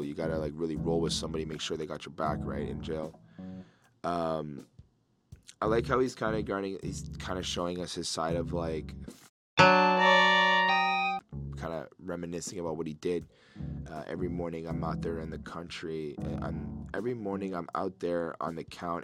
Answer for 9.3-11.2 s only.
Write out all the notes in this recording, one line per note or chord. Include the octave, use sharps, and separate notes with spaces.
F#3 D4 A5
C#5 D5 A#5
G5 D#6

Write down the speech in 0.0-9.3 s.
You got to like really roll with somebody, make sure they got your back right in jail. Um, I like how he's kind of guarding. He's kind of showing us his side of like,